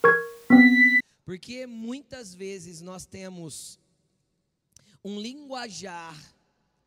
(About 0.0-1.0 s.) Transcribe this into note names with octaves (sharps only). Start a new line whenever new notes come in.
A#4 C#6 G#6
B3 C4 B6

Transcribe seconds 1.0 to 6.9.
Porque muitas vezes nós temos um linguajar,